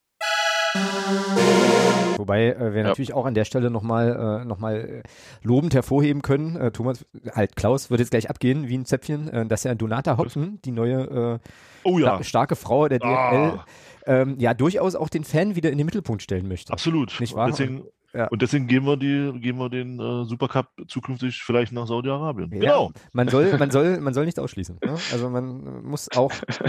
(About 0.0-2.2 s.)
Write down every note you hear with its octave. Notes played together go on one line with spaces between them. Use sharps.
E5 G#5 F#6
G3
B2 F#3 G#3 F4 A#4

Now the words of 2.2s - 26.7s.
Wobei äh, wir ja. natürlich auch an der Stelle nochmal äh, noch mal lobend hervorheben können. Äh, Thomas, halt Klaus wird jetzt gleich abgehen wie ein Zäpfchen, äh, dass ja Donata Hopfen, die neue äh, oh, ja. starke Frau der DFL, ah. ähm, ja durchaus auch den Fan wieder in den Mittelpunkt stellen möchte. Absolut. Nicht wahr? Deswegen, ja. Und deswegen geben wir die, geben wir den äh, Supercup zukünftig vielleicht nach Saudi-Arabien. Ja, genau. Man soll, man soll, man soll nicht ausschließen. Ne? Also man muss auch,